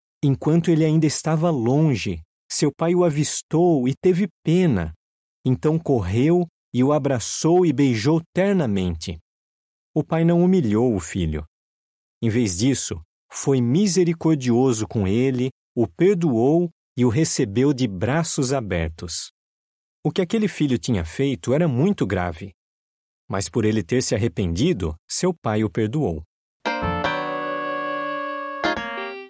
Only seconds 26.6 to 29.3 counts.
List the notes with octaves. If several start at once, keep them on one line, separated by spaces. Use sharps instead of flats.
A#3 D4 C5
F2 D#3 A4
D#3 F#3 B3 C#5 G5
A3 D#4 F4 G#4
A#3 C4 C#5
G4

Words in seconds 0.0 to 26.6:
Enquanto ele ainda estava longe, seu pai o avistou e teve pena. Então correu e o abraçou e beijou ternamente. O pai não humilhou o filho. Em vez disso, foi misericordioso com ele, o perdoou e o recebeu de braços abertos. O que aquele filho tinha feito era muito grave. Mas por ele ter se arrependido, seu pai o perdoou.